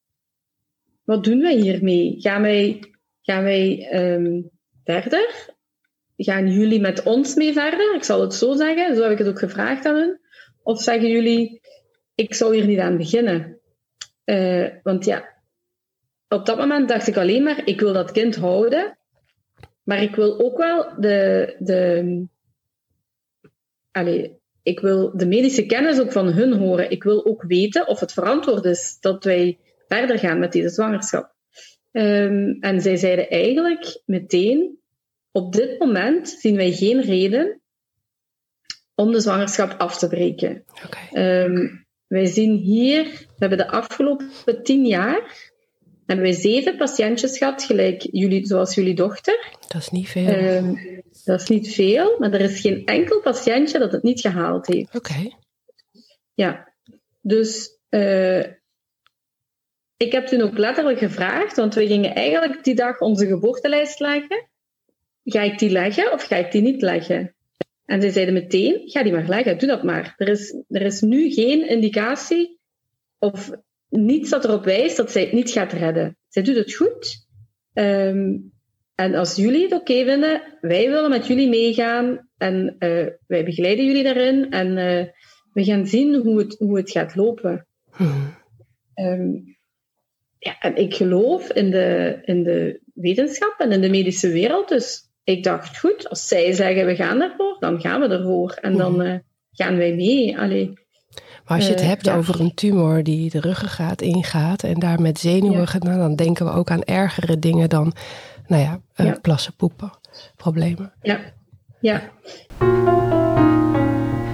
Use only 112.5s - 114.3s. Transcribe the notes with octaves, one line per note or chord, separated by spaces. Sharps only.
A#2 F#4
F4
A#2
E4
A#2 D#4
A#2 C#4
A#2